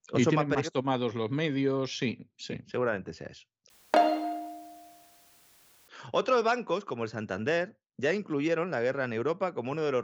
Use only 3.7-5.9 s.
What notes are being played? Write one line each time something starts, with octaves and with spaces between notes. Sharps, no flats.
D#4 F5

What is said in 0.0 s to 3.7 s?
O Y son más más tomados los medios, sí, sí. seguramente sea eso.